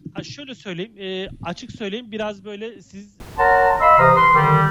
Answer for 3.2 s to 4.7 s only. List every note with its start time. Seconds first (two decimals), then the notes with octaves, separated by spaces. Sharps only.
3.39 A#4 C#5 F#5 A5 A#5 C6
3.81 D#5 F5 B5 C6 E6
3.99 C3 E3 C5 A#5 D#6 F6
4.17 B4 C6
4.35 D3 D#3 G3